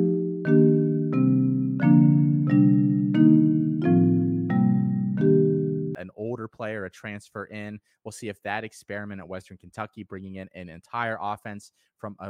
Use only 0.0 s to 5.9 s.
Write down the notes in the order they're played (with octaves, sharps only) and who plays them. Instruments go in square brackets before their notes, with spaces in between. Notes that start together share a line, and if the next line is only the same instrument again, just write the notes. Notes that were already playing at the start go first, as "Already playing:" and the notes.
Already playing: [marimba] F3 A3 D#4 G4
D#3 A#3 D4 G4
C3 G3 C4
D3 F3 A#3 D4
C3 G3 D4
D#3 A#3 D#4
A2 F3 C4 F4
C3 G3 A#3
D#3 A#3 D4 G4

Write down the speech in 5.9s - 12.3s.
an older player, a transfer in. We'll see if that experiment at Western Kentucky, bringing in an entire offense from a